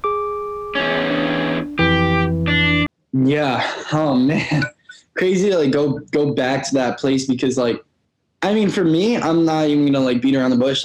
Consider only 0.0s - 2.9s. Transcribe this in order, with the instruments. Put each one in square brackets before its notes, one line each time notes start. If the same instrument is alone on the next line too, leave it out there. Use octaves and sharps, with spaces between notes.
[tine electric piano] G#4 D6
[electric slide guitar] E2 C#4
[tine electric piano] D4
[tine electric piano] F2 E3 [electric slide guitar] G4
[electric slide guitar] D4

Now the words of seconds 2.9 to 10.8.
Yeah. Oh man. Crazy to like go go back to that place because like I mean for me, I'm not even gonna like beat around the bush.